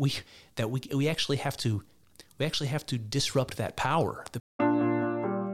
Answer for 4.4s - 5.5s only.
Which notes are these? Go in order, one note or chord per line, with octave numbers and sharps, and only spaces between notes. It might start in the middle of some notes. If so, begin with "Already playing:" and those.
A#2 D4
A#2
A#2
G3